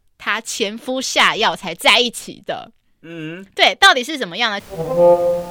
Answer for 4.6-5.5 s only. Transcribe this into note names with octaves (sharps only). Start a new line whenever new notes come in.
G3
E3
D#3
C4
F3